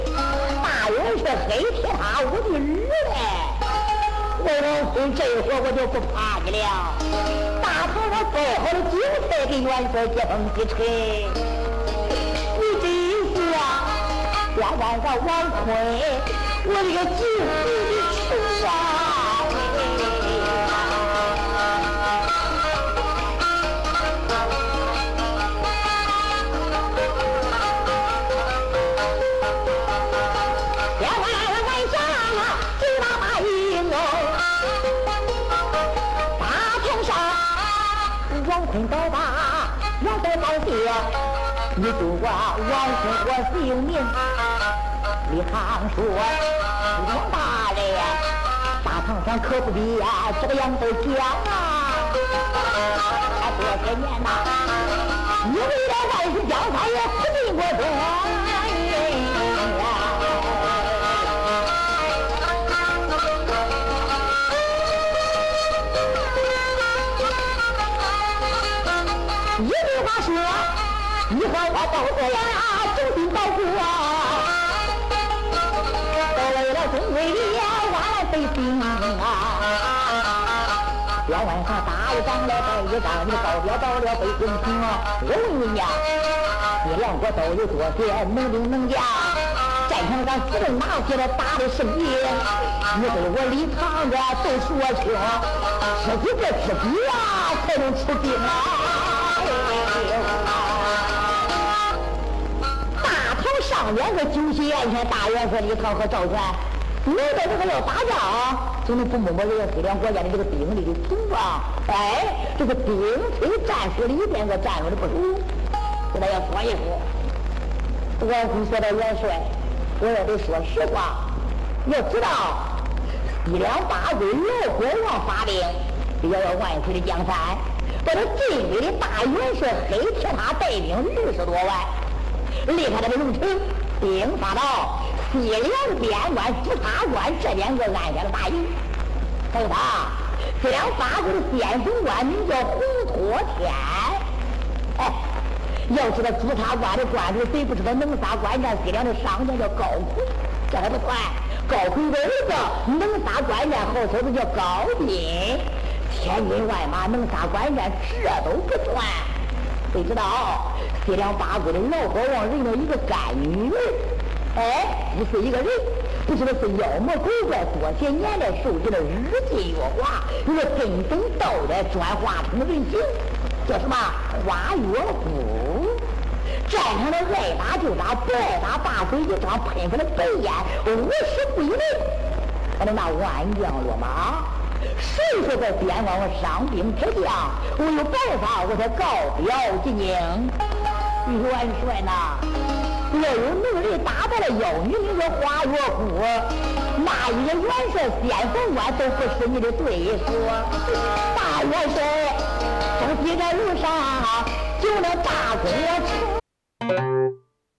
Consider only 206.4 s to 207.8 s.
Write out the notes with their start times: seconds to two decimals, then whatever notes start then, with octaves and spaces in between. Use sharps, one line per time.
206.81 A#3
206.89 F#3
206.97 C3